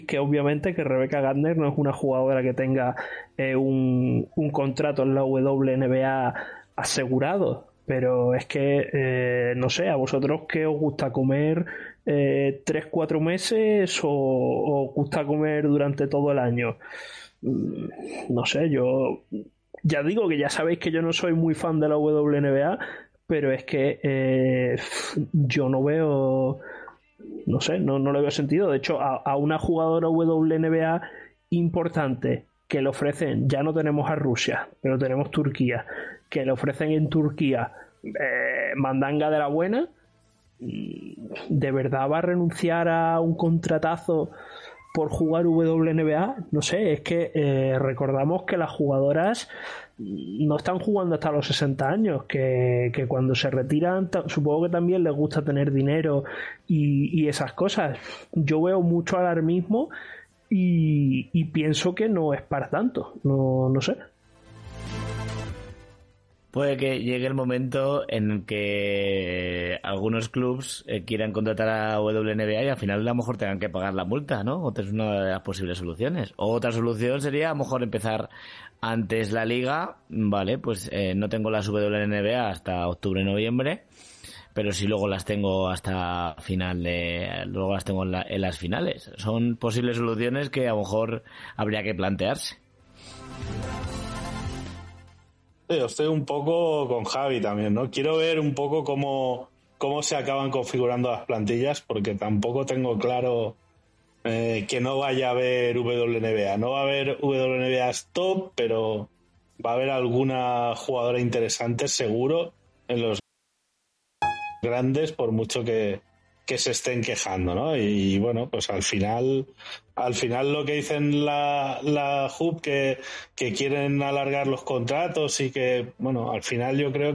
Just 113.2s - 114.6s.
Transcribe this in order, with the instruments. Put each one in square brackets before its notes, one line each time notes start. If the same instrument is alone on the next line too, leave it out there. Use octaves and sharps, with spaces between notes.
[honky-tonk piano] G#5